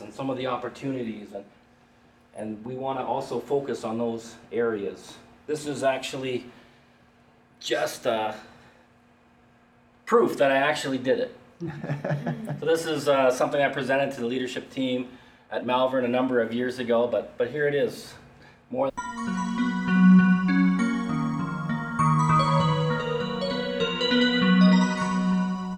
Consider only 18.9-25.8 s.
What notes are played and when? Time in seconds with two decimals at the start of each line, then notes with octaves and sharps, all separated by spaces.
18.97 A#3 B5
19.18 C#6
19.27 F#3
19.37 B5
19.58 B3
19.88 F#3
20.19 F#3
20.48 C#4
20.79 A#3 C#6
21.09 D#3
21.39 F3
21.69 A#3
21.99 D#3 C#6
22.19 B5
22.29 D#3
22.39 C#5
22.60 D#3 B4
22.80 B4
22.90 A#3
23.00 A#4
23.20 F#3 B4
23.41 C#5
23.50 B3 B4
23.80 F3 A#4
24.01 B4
24.11 B3
24.21 B4
24.42 F#3
24.61 D#5
24.71 B3 A#5
24.81 B5
24.97 C#6
25.01 F#3 B5
25.32 F#3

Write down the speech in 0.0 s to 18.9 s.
and some of the opportunities. And, and we want to also focus on those areas. This is actually just uh, proof that I actually did it. so this is uh, something I presented to the leadership team at Malvern a number of years ago, but, but here it is. More